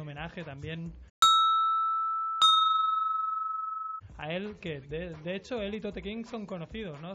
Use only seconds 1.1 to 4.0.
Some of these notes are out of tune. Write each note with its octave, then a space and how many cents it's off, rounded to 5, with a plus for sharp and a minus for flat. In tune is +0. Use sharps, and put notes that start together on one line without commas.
E6 +0
E6 -30